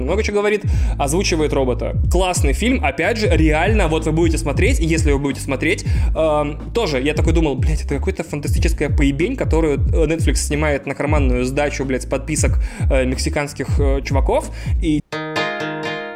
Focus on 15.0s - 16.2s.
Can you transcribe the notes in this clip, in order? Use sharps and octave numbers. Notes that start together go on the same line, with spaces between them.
D#3
G#3 F4 A#4
D#3
G#3 F4 A#4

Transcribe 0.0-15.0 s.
много чего говорит, озвучивает робота. Классный фильм, опять же, реально, вот вы будете смотреть, и если вы будете смотреть, э, тоже, я такой думал, блядь, это какая-то фантастическая поебень, которую э, Netflix снимает на карманную сдачу, блядь, с подписок э, мексиканских э, чуваков, и